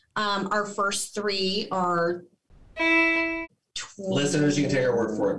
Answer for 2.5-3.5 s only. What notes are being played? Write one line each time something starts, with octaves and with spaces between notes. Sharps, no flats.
E4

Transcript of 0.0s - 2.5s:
Um, our first three are